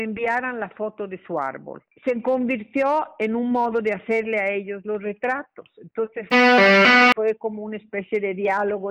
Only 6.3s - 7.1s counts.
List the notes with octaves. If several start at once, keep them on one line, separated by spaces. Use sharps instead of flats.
B3
G3
B3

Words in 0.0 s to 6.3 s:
enviaran la foto de su árbol. Se convirtió en un modo de hacerle a ellos los retratos. Entonces